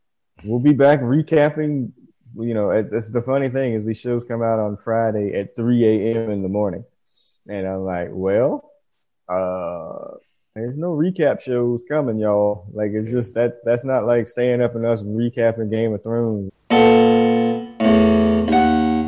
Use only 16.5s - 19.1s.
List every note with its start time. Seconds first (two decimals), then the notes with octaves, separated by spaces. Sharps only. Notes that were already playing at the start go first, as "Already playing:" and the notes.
16.71 A#2 B3 A4
17.80 E2 A2
18.48 D#2 F#5